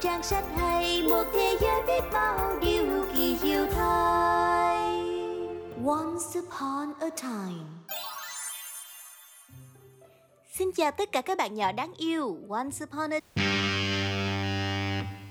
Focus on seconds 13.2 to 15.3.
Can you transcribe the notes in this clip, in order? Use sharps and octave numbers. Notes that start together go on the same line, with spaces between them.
G2 G3